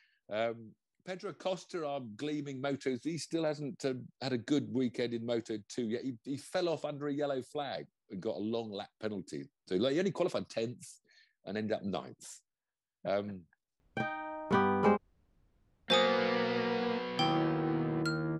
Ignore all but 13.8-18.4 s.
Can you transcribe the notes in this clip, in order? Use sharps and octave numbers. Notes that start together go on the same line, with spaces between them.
D#4 G5
G2 B3 G4
G3 G#3 C5
F#3 A#3 B3 C5 G#5 D#6
D#2 E4 G5
F6